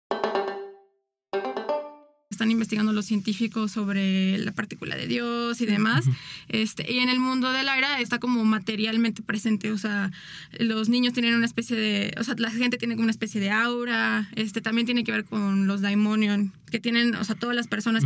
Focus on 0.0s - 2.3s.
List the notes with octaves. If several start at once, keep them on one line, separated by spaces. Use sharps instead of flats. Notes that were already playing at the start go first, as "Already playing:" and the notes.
A3
A3
G3
G3
G3
C4
A3
D4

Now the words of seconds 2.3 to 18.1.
están investigando los científicos sobre la partícula de Dios y demás. este, y en el mundo del aire está como materialmente presente, o sea, los niños tienen una especie de, o sea, la gente tiene como una especie de aura, este, también tiene que ver con los daimonion, que tienen, o sea, todas las personas